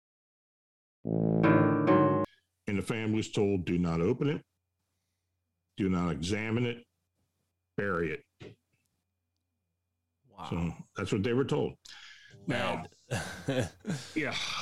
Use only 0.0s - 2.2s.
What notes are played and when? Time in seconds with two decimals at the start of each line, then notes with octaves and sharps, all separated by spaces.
1.06 A1
1.43 A2 D3 D#3
1.87 G#2 D3 F#3